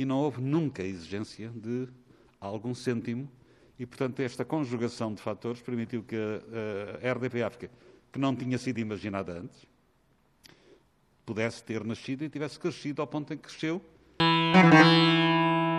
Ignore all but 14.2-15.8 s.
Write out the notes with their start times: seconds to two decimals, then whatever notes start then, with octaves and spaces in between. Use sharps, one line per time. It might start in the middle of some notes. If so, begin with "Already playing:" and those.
Already playing: E3
14.54 F#3
14.63 E3
14.71 D#3
14.80 E3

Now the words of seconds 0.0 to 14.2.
não houve nunca exigência de algum cêntimo e, portanto, esta conjugação de fatores permitiu que a, a RDP África, que não tinha sido imaginada antes, pudesse ter nascido e tivesse crescido ao ponto em que cresceu.